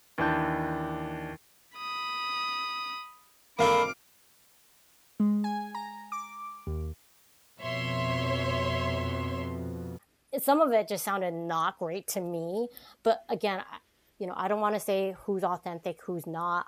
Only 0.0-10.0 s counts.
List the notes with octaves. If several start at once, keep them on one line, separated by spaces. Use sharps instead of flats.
D#2 E3 D4 A5 G6
B5 D#6
G#1 A#3 D4 A4 F5 B5 D6
G#3
G#5
A#5
D6
D#2
F2 B2 C#5 E5 C6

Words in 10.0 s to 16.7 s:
some of it just sounded not great to me. But again you know, I don't want to say who's authentic, who's not.